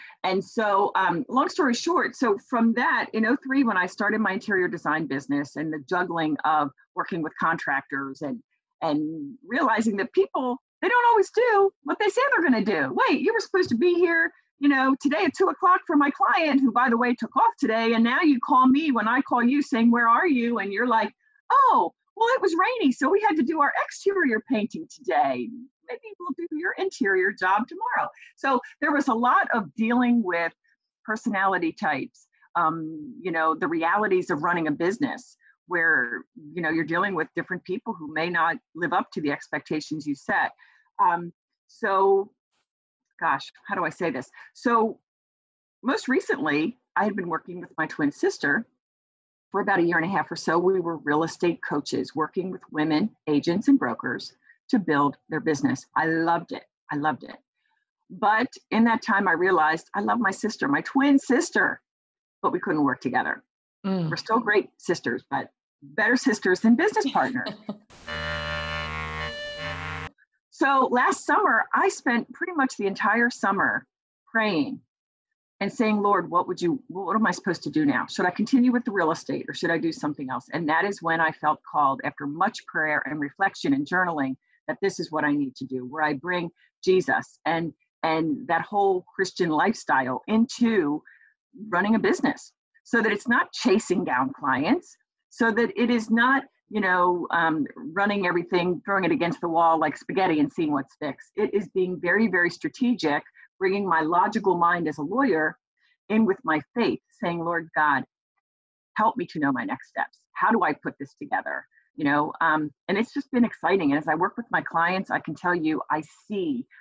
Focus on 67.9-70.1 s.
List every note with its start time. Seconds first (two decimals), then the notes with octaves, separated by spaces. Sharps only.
68.06 D#2 D#3 D5
69.19 D5
69.56 F2 D#3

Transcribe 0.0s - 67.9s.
And so, um, long story short, so from that, in 03, when I started my interior design business and the juggling of working with contractors and and realizing that people they don't always do what they say they're going to do. Wait, you were supposed to be here, you know, today at two o'clock for my client, who by the way took off today, and now you call me when I call you saying where are you, and you're like, oh, well, it was rainy, so we had to do our exterior painting today. Maybe we'll do your interior job tomorrow. So there was a lot of dealing with personality types, um, you know, the realities of running a business where, you know, you're dealing with different people who may not live up to the expectations you set. Um, so, gosh, how do I say this? So, most recently, I had been working with my twin sister for about a year and a half or so, we were real estate coaches working with women, agents, and brokers to build their business. I loved it. I loved it. But in that time, I realized I love my sister, my twin sister, but we couldn't work together. Mm. We're still great sisters, but better sisters than business partners.